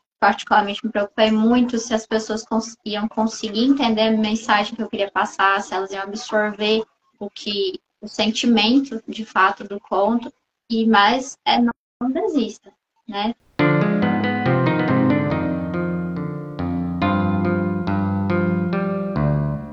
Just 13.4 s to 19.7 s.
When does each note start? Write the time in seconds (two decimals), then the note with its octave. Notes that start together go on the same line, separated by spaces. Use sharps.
13.59 D3 F3 D4
13.81 G#3
14.02 G#2 B3
14.24 B3
14.46 C3 F3 C4
14.66 D#3 D#4
14.79 B3
14.88 G#2 C3 C4
15.10 D3 D4
15.30 F2 D#3 D#4
15.74 F3
16.16 D3
16.59 F2
17.02 G2 F3 F4
17.45 F3
17.87 G2
18.30 F3
18.73 G3
19.16 D2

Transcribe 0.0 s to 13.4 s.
particularmente me preocupei muito se as pessoas iam conseguir entender a mensagem que eu queria passar, se elas iam absorver o que o sentimento de fato do conto. E mais é não, não desista, né?